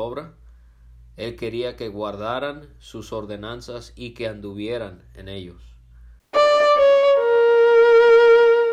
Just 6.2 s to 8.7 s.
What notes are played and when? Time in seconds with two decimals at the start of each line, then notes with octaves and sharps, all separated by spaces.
6.35 D5
6.77 C#5
7.19 A#4